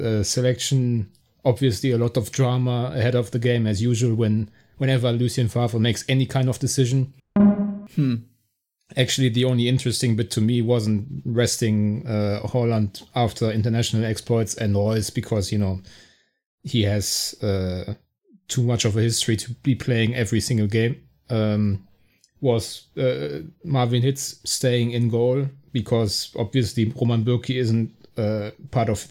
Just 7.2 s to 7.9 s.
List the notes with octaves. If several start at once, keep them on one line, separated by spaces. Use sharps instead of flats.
G#3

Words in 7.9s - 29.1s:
Hmm. Actually, the only interesting bit to me wasn't resting uh, Haaland after international exploits and Reus because you know he has uh, too much of a history to be playing every single game. Um, was uh, Marvin Hitz staying in goal because obviously Roman Bürki isn't uh, part of